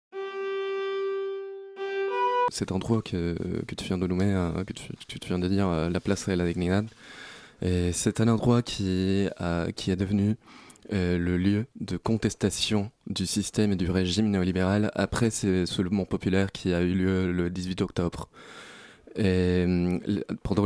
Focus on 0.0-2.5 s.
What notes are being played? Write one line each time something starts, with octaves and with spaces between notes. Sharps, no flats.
G4
G4
B4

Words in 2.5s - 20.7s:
cet endroit que, que tu viens de nommer, hein, que, tu, que, tu, viens de dire, la Place de la Dignidad. Et c'est un endroit qui, qui est devenu euh, le lieu de contestation du système et du régime néolibéral après ce soulèvement populaire qui a eu lieu le 18 octobre. Et euh, pendant